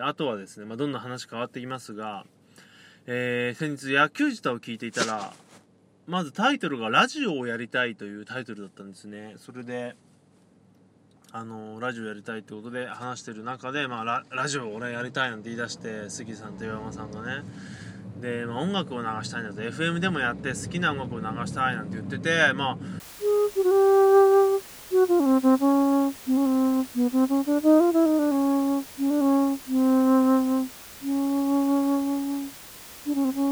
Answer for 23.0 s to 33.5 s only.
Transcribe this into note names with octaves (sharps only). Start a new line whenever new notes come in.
G#4
G4
F#4
G4
F#4
F4
C#4
C4
C4
C#4
C4
C#4
C4
B3
C4
C#4
D4
D#4
F4
E4
D#4
D4
C#4
C#4
D4
C#4
C4
C#4
D4
C#4
C4
C#4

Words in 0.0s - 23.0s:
あとはですね、まあ、どんどん話変わってきますが、えー、先日野球自体を聞いていたら、まずタイトルがラジオをやりたいというタイトルだったんですね。それで、あのラジオやりたいってことで話してる中で、まあラ、ラジオ俺やりたいなんて言い出して、杉さんと岩間さんがね、で、まあ、音楽を流したいんだと、FM でもやって好きな音楽を流したいなんて言ってて、まあ、